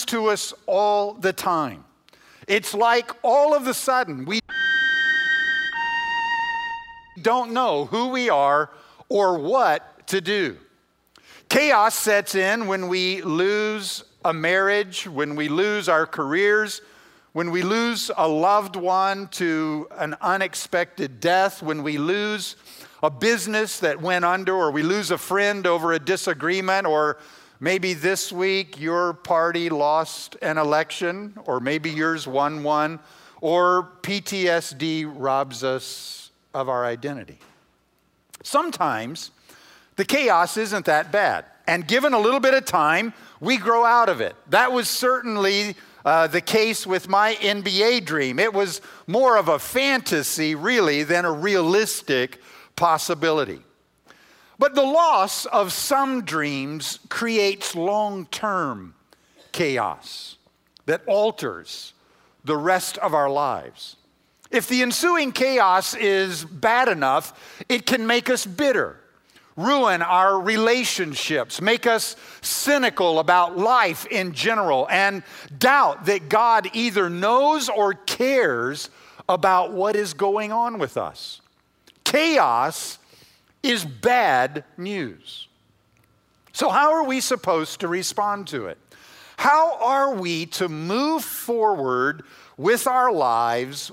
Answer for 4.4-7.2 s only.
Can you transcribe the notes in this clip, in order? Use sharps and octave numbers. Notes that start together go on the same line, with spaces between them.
G6 A#6
A#5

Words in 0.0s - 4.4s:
to us all the time. It's like all of a sudden we